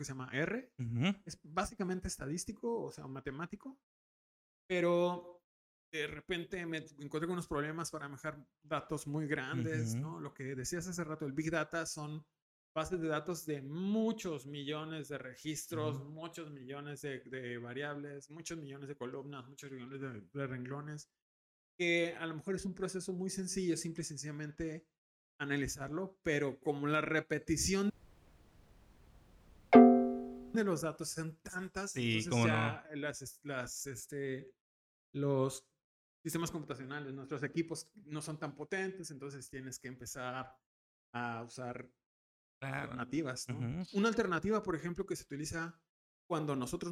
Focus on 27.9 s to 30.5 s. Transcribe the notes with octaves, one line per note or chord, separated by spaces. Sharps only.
B3 G4 A4 C5 F5